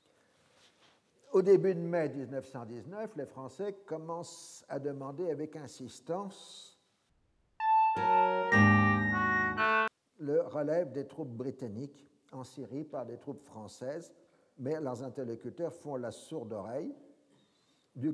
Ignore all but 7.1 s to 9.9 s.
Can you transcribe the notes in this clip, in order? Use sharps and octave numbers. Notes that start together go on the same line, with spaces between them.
A5
F#3 A#4
D#2 G#2 D4 G4 A#6
F#4
A3 F#6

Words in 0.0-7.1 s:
Au début de mai 1919, les Français commencent à demander avec insistance